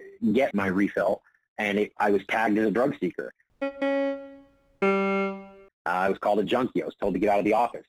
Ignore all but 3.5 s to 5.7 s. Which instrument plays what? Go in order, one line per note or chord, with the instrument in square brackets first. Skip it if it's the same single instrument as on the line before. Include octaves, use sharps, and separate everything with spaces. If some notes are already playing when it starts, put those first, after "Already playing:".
[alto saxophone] C#4
C#4
G3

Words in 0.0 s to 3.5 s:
get my refill, and it, I was tagged as a drug seeker.